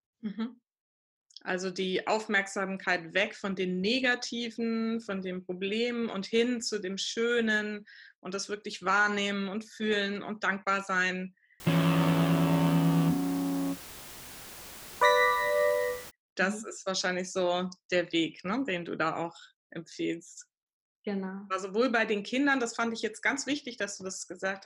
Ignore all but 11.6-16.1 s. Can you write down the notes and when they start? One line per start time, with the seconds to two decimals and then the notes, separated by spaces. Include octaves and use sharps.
11.67 E2 F3 C#4
15.01 B4 D5 A#6 B6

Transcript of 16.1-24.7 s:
Das mhm. ist wahrscheinlich so der Weg, ne, den du da auch empfiehlst. Genau. Also sowohl bei den Kindern, das fand ich jetzt ganz wichtig, dass du das gesagt